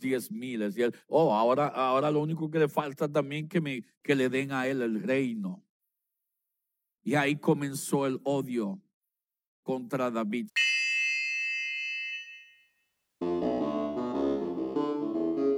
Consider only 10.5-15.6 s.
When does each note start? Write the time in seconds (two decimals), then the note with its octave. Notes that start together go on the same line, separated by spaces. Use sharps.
10.56 A#6 C7 D#7 E7 F#7
13.21 F2
13.41 B1
13.60 D2
13.96 B2
14.13 C#2
14.41 F2
14.56 C2
14.75 D3
15.01 A2
15.14 E2
15.36 C#3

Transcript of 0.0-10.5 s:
diez miles. Y él, oh, ahora, ahora lo único que le falta también que me, que le den a él el reino. Y ahí comenzó el odio contra David.